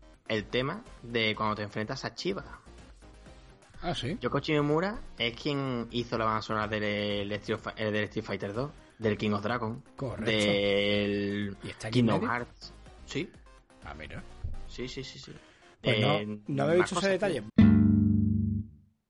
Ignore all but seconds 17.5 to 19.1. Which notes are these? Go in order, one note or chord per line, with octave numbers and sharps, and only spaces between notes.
D2 G2 A3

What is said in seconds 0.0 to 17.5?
el tema de cuando te enfrentas a Chiba. Ah, sí. Yoko Shimomura es quien hizo la banda sonora del eh, del Street Fighter 2, del King of Dragon, Correcto. del ¿Y está Kingdom? Hearts. Sí, Ah, mira. sí, sí, sí. sí. Pues Eh, no, no había visto ese que- detalle.